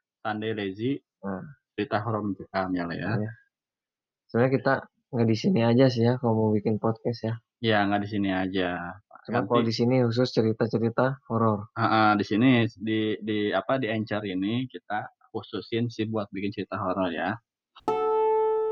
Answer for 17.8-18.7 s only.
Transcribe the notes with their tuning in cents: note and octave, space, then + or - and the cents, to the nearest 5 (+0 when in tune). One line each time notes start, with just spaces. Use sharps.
A4 -10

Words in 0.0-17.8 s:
Sunday Lazy. Nah. Cerita horor mencekam ya, Lek ya. Iya. Sebenarnya kita nggak di sini aja sih ya kalau mau bikin podcast ya. Ya, nggak di sini aja. Cuma Nanti- kalau di sini khusus cerita-cerita horor. Ah, ah, di sini di di apa di Anchor ini kita khususin sih buat bikin cerita horor ya.